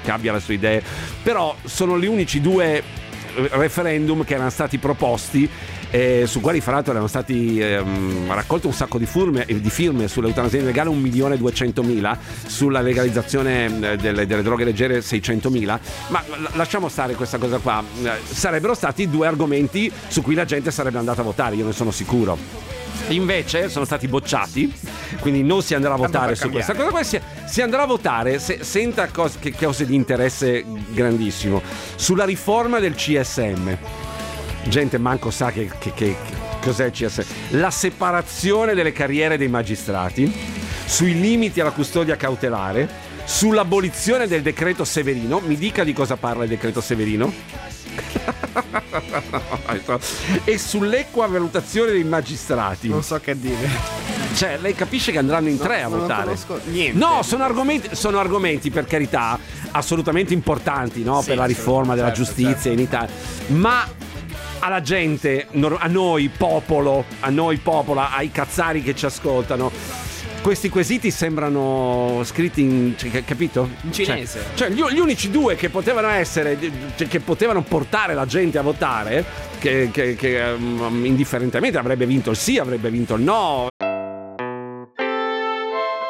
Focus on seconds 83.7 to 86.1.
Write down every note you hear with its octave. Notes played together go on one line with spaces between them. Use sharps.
G2 E5
B2
C4 G4 A4 A6
C5 E5 C6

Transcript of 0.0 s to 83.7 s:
abbia le sue idee, però sono gli unici due referendum che erano stati proposti eh, su quali fra l'altro erano stati ehm, raccolte un sacco di firme, di firme sull'eutanasia legale 1.200.000 sulla legalizzazione eh, delle, delle droghe leggere 600.000 ma la- lasciamo stare questa cosa qua. Eh, sarebbero stati due argomenti su cui la gente sarebbe andata a votare io ne sono sicuro Invece sono stati bocciati, quindi non si andrà a votare su questa cosa qua, si, si andrà a votare, se, senta cos- che cose di interesse grandissimo, sulla riforma del CSM. Gente manco sa che- che- che cos'è il CSM. La separazione delle carriere dei magistrati, sui limiti alla custodia cautelare, sull'abolizione del decreto Severino. Mi dica di cosa parla il decreto Severino. E sull'equa valutazione dei magistrati. Non so che dire. Cioè, lei capisce che andranno in No, tre a votare. No, sono argomenti, sono argomenti, per carità, assolutamente importanti no? Sì, per la riforma della certo, giustizia certo. in Italia. Ma alla gente, a noi popolo, a noi popolo, ai cazzari che ci ascoltano. Questi quesiti sembrano scritti in. cioè, ca- capito? In cinese. Cioè, cioè, gli, gli unici due che potevano essere. cioè, che potevano portare la gente a votare. Che, che- che, ehm, indifferentemente avrebbe vinto il sì, avrebbe vinto il no.